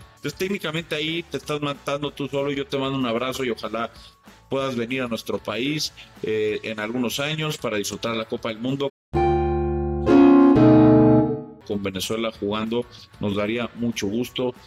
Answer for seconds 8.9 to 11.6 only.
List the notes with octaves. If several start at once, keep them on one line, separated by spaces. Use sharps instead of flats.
D2 F4 G5
B3 C#4 D#4 F4 G#4 C5
D2 B2 D3 A3 D#4 G#4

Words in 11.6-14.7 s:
con Venezuela jugando. Nos daría mucho gusto.